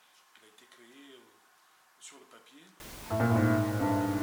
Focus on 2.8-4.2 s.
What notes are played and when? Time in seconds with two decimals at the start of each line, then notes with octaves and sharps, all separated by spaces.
3.10 A2
3.20 A#2
3.30 A2
3.35 G#2
3.80 G2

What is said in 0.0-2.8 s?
Il a été créé sur le papier